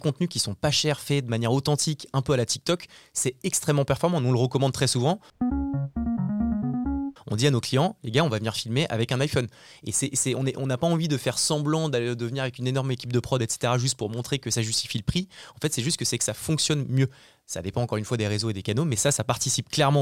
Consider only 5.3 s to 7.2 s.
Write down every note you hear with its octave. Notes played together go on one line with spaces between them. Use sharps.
B3
C#2 C#4
C#3
C#2 A#3
A#3
C#3 F#3
G#3
C#2 A#3
G#3
C#3 B3
B3
C#2 C#4